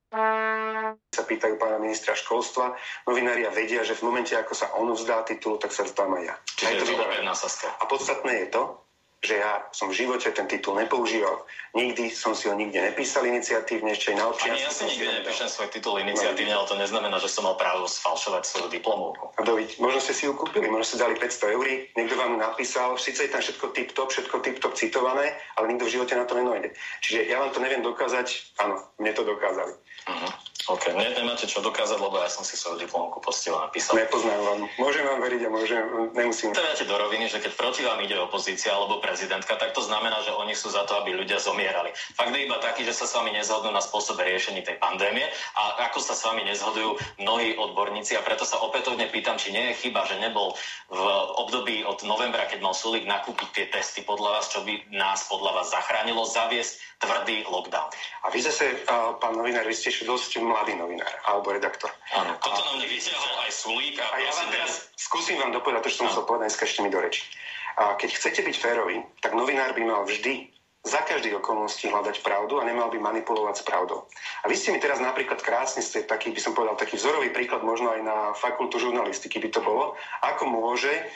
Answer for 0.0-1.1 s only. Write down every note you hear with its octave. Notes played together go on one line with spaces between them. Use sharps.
A3